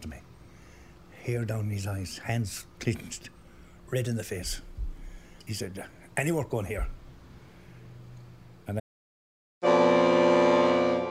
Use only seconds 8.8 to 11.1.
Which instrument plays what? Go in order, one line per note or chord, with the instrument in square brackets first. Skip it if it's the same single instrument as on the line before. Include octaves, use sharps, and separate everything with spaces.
[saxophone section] F2 B2 F3 D5